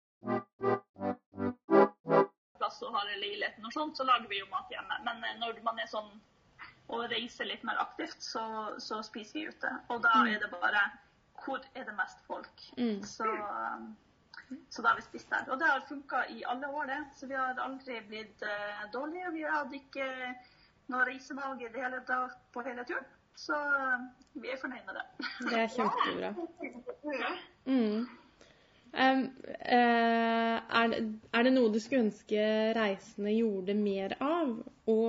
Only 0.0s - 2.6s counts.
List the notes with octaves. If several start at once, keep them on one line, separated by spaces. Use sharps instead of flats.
A#2 G#3 B3 G4
A#2 G#3 B3 G4
G2 G3 B3
G2 G3 B3
E3 G#3 C#4 E4 G4
E3 G#3 C#4 E4 G4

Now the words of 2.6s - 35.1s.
plass og har leiligheten og sånt, så lager vi jo mat hjemme. Men eh, når man er sånn og reiser litt mer aktivt, så, så spiser vi ute. Og da Mm. er det bare hvor er det mest folk? Mm. Så, så da har vi spist der. Og det har funka i alle år, det. Så vi har aldri blitt uh, dårlige. Vi hadde ikke noe reisemage i det hele tatt på hele turen. Så uh, vi er fornøyd med det. Det er kjempebra. Mm. Um, uh, er, det, er det noe du skulle ønske reisende gjorde mer av, og